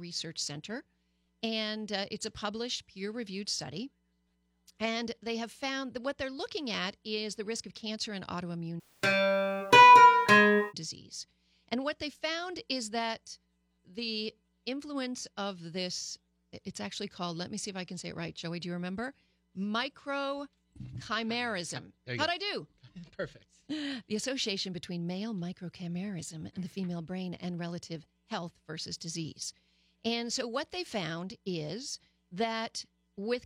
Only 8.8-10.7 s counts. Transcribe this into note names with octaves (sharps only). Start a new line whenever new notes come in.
G3
B4
A#4
G#3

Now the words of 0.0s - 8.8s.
Research Center, and uh, it's a published, peer reviewed study. And they have found that what they're looking at is the risk of cancer and autoimmune